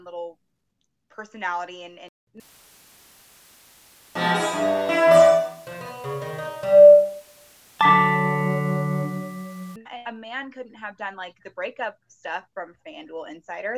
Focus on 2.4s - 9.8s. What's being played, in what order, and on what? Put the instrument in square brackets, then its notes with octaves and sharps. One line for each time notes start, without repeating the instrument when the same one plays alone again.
[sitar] B2 F3 G#3
E4 G#4
G2
E4
E2 D5
[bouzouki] F3
B3
C#3
D#3
D#4
G3
[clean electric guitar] D3 A5 [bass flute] F#3 [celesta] D6 B6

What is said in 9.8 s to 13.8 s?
a man couldn't have done like the breakup stuff from FanDuel Insider.